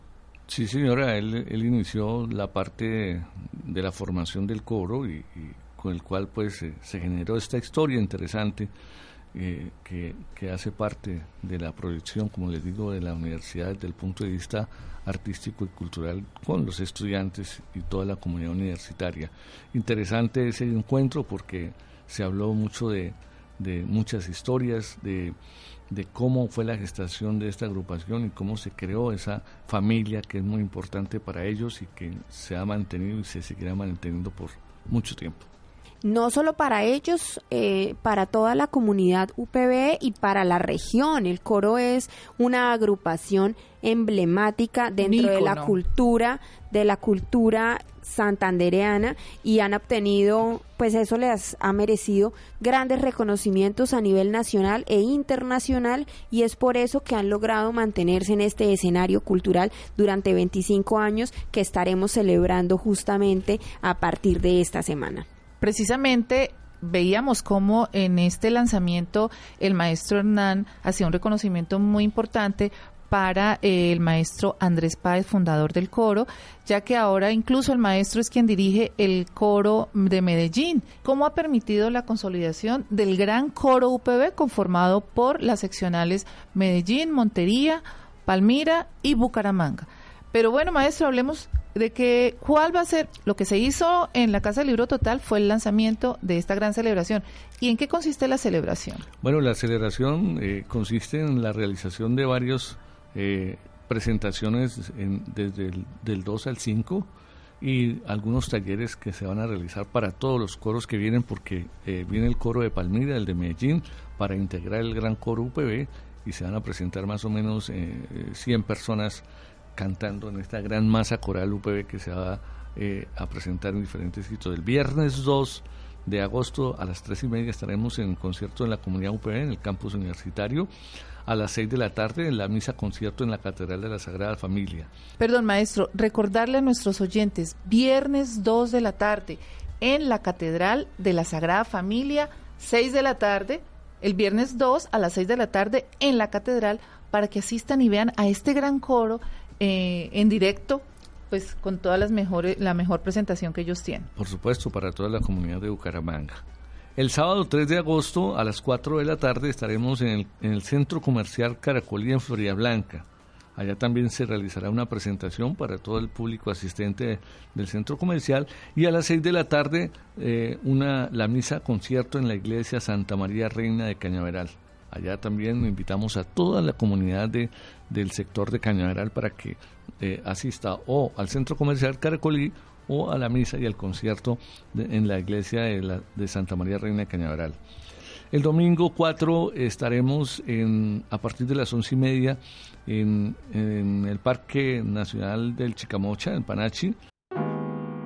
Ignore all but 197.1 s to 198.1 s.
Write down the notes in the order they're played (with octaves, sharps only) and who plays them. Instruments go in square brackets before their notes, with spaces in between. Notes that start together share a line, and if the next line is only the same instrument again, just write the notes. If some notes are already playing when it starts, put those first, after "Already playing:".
[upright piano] F#4
D#2 D#3 G#3 B3 F4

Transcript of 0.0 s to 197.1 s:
Sí, señora, él, inició la parte de, la formación del coro y, con el cual pues se generó esta historia interesante eh, que, hace parte de la proyección, como les digo, de la universidad desde el punto de vista artístico y cultural con los estudiantes y toda la comunidad universitaria. Interesante ese encuentro porque se habló mucho de, de muchas historias, de, de cómo fue la gestación de esta agrupación y cómo se creó esa familia que es muy importante para ellos y que se ha mantenido y se seguirá manteniendo por mucho tiempo no solo para ellos, eh, para toda la comunidad UPB y para la región. El coro es una agrupación emblemática dentro de la cultura, de la cultura santandereana y han obtenido, pues eso les ha merecido grandes reconocimientos a nivel nacional e internacional y es por eso que han logrado mantenerse en este escenario cultural durante 25 años que estaremos celebrando justamente a partir de esta semana precisamente veíamos cómo en este lanzamiento el maestro Hernán hacía un reconocimiento muy importante para eh, el maestro Andrés Páez, fundador del coro, ya que ahora incluso el maestro es quien dirige el coro de Medellín. ¿Cómo ha permitido la consolidación del gran coro UPB conformado por las seccionales Medellín, Montería, Palmira y Bucaramanga? Pero bueno, maestro, hablemos de que cuál va a ser lo que se hizo en la Casa del Libro Total fue el lanzamiento de esta gran celebración. ¿Y en qué consiste la celebración? Bueno, la celebración eh, consiste en la realización de varias eh, presentaciones desde el del 2 al 5 y algunos talleres que se van a realizar para todos los coros que vienen porque eh, viene el coro de Palmira, el de Medellín, para integrar el gran coro UPB y se van a presentar más o menos 100 personas cantando en esta gran masa coral UPB que se va eh, a presentar en diferentes sitios. El viernes 2 de agosto a las 3 y media estaremos en concierto en la comunidad UPB, en el campus universitario. A las 6 de la tarde en la misa concierto en la Catedral de la Sagrada Familia. Perdón, maestro, recordarle a nuestros oyentes, viernes 2 de la tarde en la Catedral de la Sagrada Familia, 6 de la tarde, el viernes 2 a las 6 de la tarde en la Catedral para que asistan y vean a este gran coro eh, en directo, pues con todas las mejores, la mejor presentación que ellos tienen. Por supuesto, para toda la comunidad de Bucaramanga. El sábado 3 de agosto a las 4 de la tarde estaremos en el, en el Centro Comercial Caracolí en Florida Blanca. Allá también se realizará una presentación para todo el público asistente del centro comercial y a las 6 de la tarde eh, una, la misa concierto en la iglesia Santa María Reina de Cañaveral. Allá también invitamos a toda la comunidad de, del sector de Cañaveral para que eh, asista o al centro comercial Caracolí o a la misa y al concierto en la iglesia de, Santa María Reina de Cañaveral. El domingo 4 estaremos a partir de las once y media en, el Parque Nacional del Chicamocha, en Panachi,